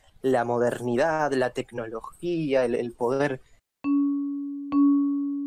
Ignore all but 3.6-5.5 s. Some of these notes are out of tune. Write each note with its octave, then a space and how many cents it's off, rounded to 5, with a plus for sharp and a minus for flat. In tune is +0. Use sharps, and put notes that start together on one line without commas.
C#4 +35
C#4 +35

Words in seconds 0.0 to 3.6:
la modernidad, la tecnología, el, poder